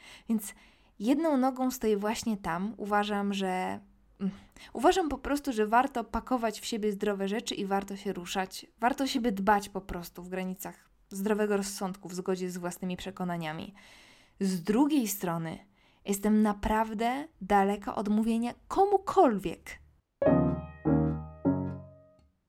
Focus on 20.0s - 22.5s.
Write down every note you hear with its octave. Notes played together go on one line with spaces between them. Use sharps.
C#5
D#2 C#3 F3 B3 D#5
D#2 D#3 A#3 C#4
F#2 C#3 F#3 C#4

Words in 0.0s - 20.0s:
Więc jedną nogą stoję właśnie tam. Uważam, że. Mm, uważam po prostu, że warto pakować w siebie zdrowe rzeczy i warto się ruszać. Warto siebie dbać po prostu w granicach zdrowego rozsądku, w zgodzie z własnymi przekonaniami. Z drugiej strony, jestem naprawdę daleka od mówienia komukolwiek,